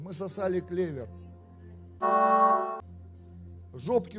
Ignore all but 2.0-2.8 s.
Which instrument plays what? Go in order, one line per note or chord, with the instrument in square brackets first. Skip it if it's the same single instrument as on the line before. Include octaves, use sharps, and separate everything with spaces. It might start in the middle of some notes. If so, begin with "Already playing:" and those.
[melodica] G3 A3 F#4